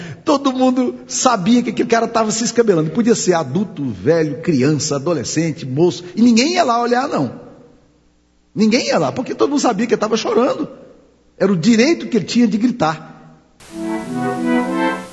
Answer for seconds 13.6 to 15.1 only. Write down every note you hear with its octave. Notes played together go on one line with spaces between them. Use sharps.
F#3 A3 E4
C3 E3 B3 F#4
F#3 B3 E4 B4
F#3 C4 E4 A4 C5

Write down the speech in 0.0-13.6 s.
Todo mundo sabia que aquele cara estava se escabelando. Podia ser adulto, velho, criança, adolescente, moço. E ninguém ia lá olhar, não. Ninguém ia lá, porque todo mundo sabia que ele estava chorando. Era o direito que ele tinha de gritar,